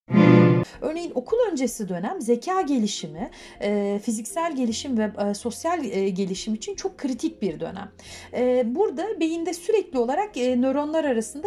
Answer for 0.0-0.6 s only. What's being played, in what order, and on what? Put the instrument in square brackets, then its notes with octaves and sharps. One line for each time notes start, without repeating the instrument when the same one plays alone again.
[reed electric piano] B2 [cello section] F3 G#3 B3 D4 F4
[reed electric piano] B2
C#3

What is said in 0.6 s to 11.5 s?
Örneğin okul öncesi dönem zeka gelişimi, e, fiziksel gelişim ve e, sosyal e, gelişim için çok kritik bir dönem. E, burada beyinde sürekli olarak e, nöronlar arasında